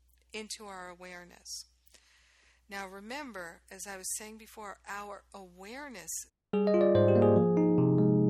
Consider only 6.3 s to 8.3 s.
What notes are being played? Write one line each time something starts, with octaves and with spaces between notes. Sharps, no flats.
G3 G#4
D#5
F4
D5
G#2 C5
G4
A#3
G#4
F3
D#4
C3
G#3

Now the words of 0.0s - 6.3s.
into our awareness. Now remember, as I was saying before, our awareness